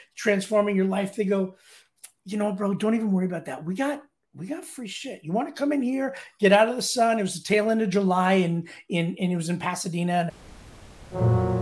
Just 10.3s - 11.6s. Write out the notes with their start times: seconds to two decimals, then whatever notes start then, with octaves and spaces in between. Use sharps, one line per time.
11.13 F2 A#2 F#3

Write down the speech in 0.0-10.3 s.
transforming your life. They go, "You know, bro, don't even worry about that. We got we got free shit. You want to come in here, get out of the sun. It was the tail end of July and in and it was in Pasadena and